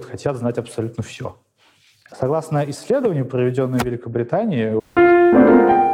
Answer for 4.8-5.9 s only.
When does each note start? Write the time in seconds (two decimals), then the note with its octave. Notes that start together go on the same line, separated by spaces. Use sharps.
4.97 F4
5.32 A3 B3 C4 D4 F#4
5.47 G#3 B3 C4 F4 A#4
5.69 G5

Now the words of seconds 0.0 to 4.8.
хотят знать абсолютно все. Согласно исследованию, проведенному в Великобритании